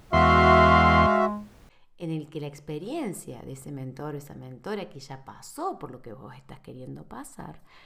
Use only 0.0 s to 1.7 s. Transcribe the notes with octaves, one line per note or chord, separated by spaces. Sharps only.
E2 G#3 F#4 E5 F5 C6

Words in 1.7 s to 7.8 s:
en el que la experiencia de ese mentor o esa mentora que ya pasó por lo que vos estás queriendo pasar,